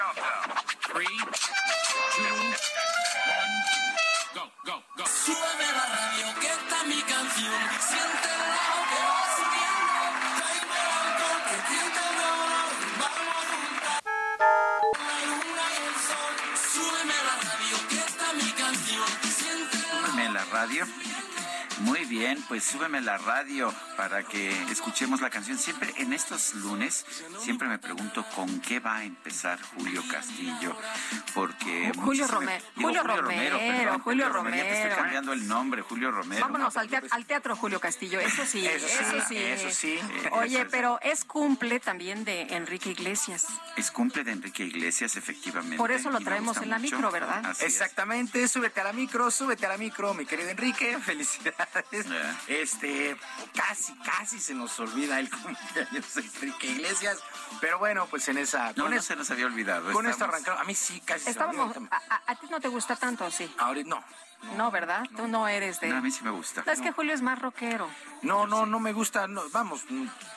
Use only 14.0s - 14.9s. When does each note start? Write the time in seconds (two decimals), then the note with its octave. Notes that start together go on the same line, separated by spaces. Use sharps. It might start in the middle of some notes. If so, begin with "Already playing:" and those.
14.06 A4 G#5
14.39 G#4 A#4 D#5 A5 A6
14.79 A4 G#5